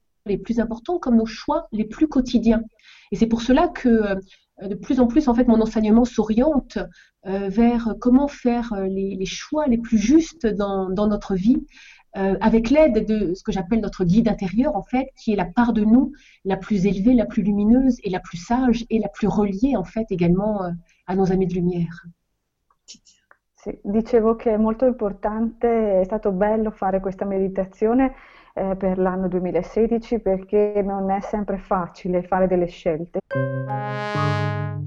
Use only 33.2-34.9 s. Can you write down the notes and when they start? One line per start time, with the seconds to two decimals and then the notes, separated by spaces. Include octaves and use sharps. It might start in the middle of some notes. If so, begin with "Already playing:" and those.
33.31 C3 C5 C#5 G6
33.70 G#3 G#5
34.15 G#2 D3 C#6 D#6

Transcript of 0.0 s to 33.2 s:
les plus importants comme nos choix les plus quotidiens. Et c'est pour cela que euh, de plus en plus, en fait, mon enseignement s'oriente vers comment faire les, choix les plus justes dans, dans notre vie, euh, avec l'aide de ce que j'appelle notre guide intérieur, en fait, qui est la part de nous la plus élevée, la plus lumineuse et la plus sage et la plus reliée, en fait, également euh, a nos amis de lumière. Sì, dicevo che è molto importante, è stato bello fare questa meditazione eh, per l'anno 2016 perché non è sempre facile fare delle scelte.